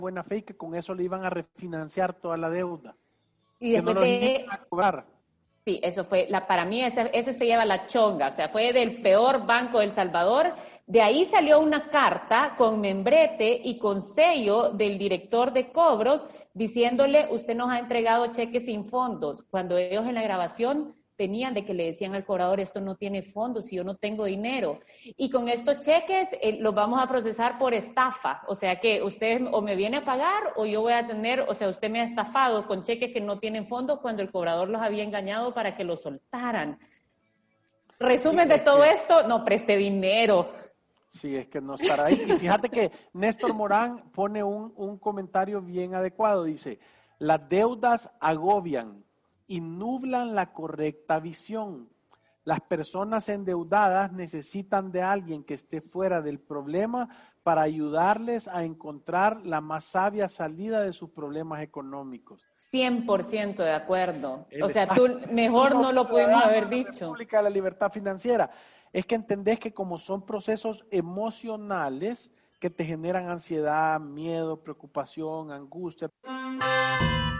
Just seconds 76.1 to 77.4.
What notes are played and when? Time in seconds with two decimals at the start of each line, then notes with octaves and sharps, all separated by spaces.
76.27 C4
76.61 C3 C5 D6 E6 A6
77.00 A1 D#2 B4